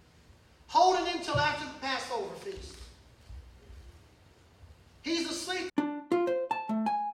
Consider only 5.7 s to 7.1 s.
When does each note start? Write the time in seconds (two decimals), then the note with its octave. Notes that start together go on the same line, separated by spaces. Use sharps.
5.78 D4
6.12 F4
6.27 C5
6.51 A5
6.69 A3
6.86 G#5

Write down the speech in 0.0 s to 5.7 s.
Holding him till after the Passover feast. He's asleep.